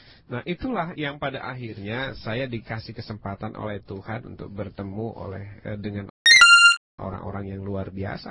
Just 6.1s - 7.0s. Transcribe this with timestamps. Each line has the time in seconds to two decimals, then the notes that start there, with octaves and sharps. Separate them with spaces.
6.26 A#6
6.31 C7
6.36 B6
6.41 F6